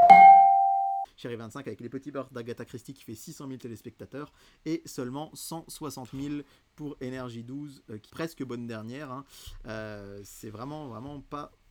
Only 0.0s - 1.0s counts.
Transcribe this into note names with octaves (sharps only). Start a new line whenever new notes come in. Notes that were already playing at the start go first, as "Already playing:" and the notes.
Already playing: F5
G5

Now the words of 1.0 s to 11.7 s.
Chéri 25 avec les petits beurres d'Agatha Christie qui fait 600 000 téléspectateurs et seulement 160 000 pour Énergie 12, euh, qui est presque bonne dernière. hein. C'est vraiment, vraiment pas